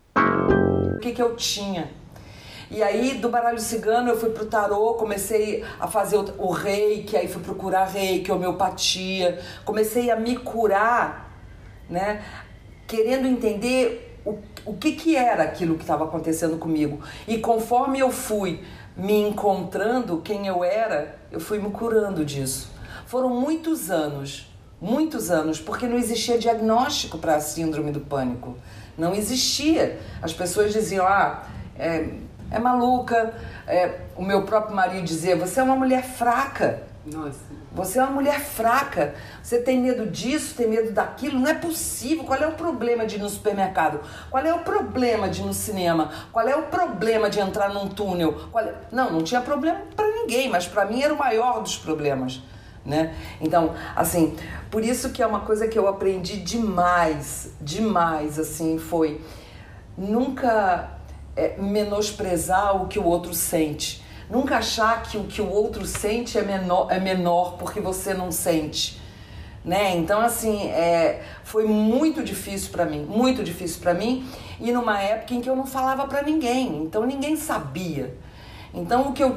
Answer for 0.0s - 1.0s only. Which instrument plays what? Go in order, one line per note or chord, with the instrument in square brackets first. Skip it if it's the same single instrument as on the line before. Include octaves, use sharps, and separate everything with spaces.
[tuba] F#1 [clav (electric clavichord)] G#3 A#3 E4 [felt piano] C#6 E6 G6
[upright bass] F#2 D4 [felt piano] G4 G6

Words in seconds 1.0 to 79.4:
que, que eu tinha. E aí, do baralho cigano, eu fui pro tarô, comecei a fazer o, reiki, aí fui procurar reiki, homeopatia. Comecei a me curar, né? Querendo entender o, o que, que era aquilo que estava acontecendo comigo. E conforme eu fui me encontrando quem eu era, eu fui me curando disso. Foram muitos anos muitos anos, porque não existia diagnóstico para a síndrome do pânico. Não existia. As pessoas diziam, ah, é, é maluca. É, o meu próprio marido dizia, você é uma mulher fraca. Nossa. Você é uma mulher fraca. Você tem medo disso, tem medo daquilo. Não é possível. Qual é o problema de ir no supermercado? Qual é o problema de ir no cinema? Qual é o problema de entrar num túnel? É... Não, não tinha problema para ninguém, mas para mim era o maior dos problemas né? Então, assim, por isso que é uma coisa que eu aprendi demais, demais, assim, foi nunca é, menosprezar o que o outro sente. Nunca achar que o que o outro sente é menor, é menor porque você não sente. Né? Então, assim, é, foi muito difícil para mim, muito difícil para mim, e numa época em que eu não falava para ninguém, então ninguém sabia. Então, o que eu